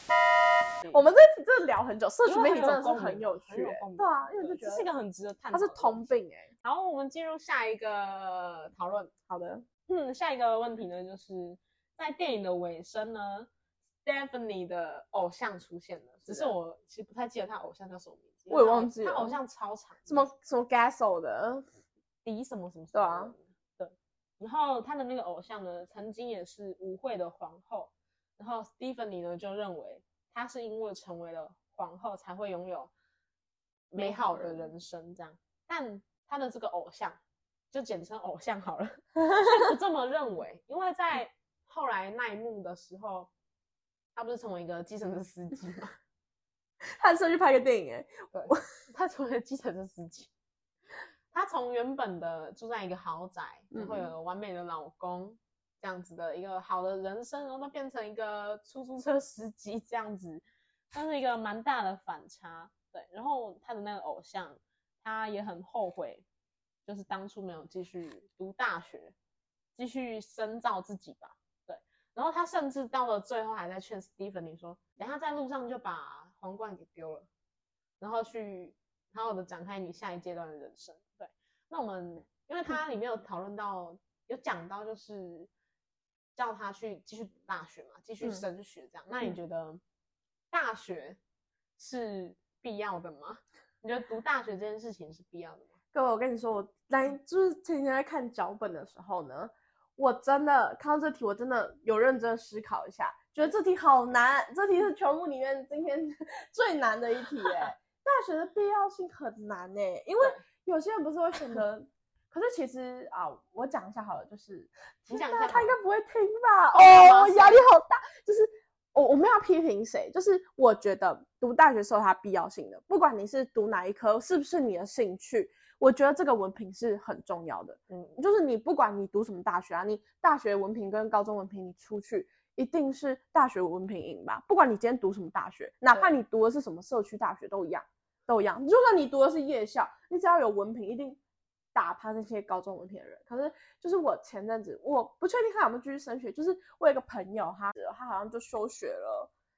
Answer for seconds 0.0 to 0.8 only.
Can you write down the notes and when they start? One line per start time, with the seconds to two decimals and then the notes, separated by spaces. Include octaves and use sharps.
0.10 D#5 F5 B5